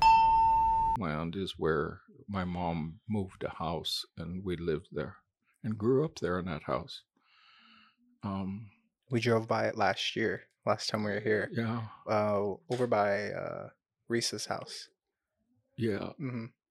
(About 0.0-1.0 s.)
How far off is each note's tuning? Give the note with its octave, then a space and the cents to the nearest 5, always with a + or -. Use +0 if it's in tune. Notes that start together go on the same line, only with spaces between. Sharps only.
A5 +35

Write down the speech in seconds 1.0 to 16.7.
land is where my mom moved a house and we lived there and grew up there in that house. Um, we drove by it last year last time we were here. Yeah. Uh, over by uh, reese's house. Yeah. Mm-hmm.